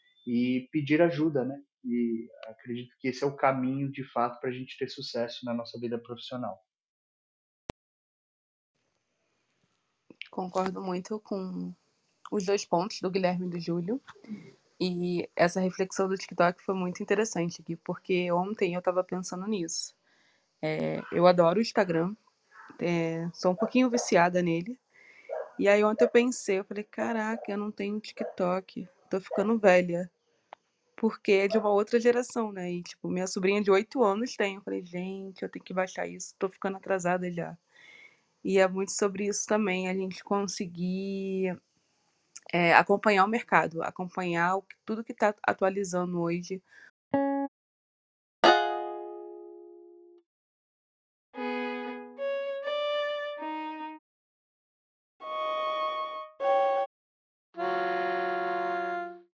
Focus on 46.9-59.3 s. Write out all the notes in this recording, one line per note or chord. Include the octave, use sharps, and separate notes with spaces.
C#4
B3 F4 G#4 D#5 F#5
B3 G#4
C#5
D5
D#4
D#5 C#6
C#5 G5
F#3 F4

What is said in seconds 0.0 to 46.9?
e pedir ajuda, né? E acredito que esse é o caminho, de fato, para a gente ter sucesso na nossa vida profissional. Concordo muito com os dois pontos do Guilherme e do Júlio. E essa reflexão do TikTok foi muito interessante aqui, porque ontem eu estava pensando nisso. É, eu adoro o Instagram, é, sou um pouquinho viciada nele. E aí ontem eu pensei, eu falei, caraca, eu não tenho TikTok, tô ficando velha. Porque é de uma outra geração, né? E, tipo, minha sobrinha de 8 anos tem. Eu falei, gente, eu tenho que baixar isso, tô ficando atrasada já. E é muito sobre isso também, a gente conseguir é, acompanhar o mercado, acompanhar o, tudo que está atualizando hoje,